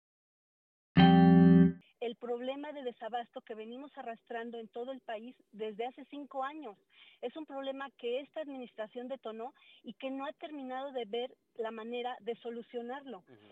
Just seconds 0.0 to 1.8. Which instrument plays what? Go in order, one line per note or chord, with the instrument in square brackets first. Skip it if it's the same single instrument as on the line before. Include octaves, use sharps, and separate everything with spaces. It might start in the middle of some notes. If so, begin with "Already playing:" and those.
[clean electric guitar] F2 G3 G5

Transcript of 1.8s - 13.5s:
el problema de desabasto que venimos arrastrando en todo el país desde hace cinco años. Es un problema que esta administración detonó y que no ha terminado de ver la manera de solucionarlo